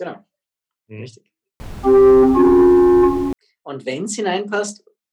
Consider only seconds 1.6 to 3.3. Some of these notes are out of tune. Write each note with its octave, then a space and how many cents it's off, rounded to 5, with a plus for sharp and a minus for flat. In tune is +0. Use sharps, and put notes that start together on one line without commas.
C4 +0 G4 +0
C#4 +0 F4 +40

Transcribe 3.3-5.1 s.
Und wenn es hineinpasst,